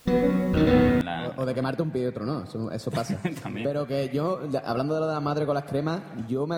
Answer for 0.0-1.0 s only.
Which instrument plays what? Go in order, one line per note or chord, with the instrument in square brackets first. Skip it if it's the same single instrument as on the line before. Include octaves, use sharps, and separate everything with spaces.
[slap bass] F#3 [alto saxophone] B3
[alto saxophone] C#4
[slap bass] D#2 A#2 [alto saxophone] D#3
[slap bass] D#2 A2 [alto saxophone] B3